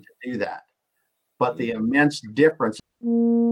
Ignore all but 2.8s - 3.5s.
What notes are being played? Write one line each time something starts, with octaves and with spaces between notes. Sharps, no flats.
A#3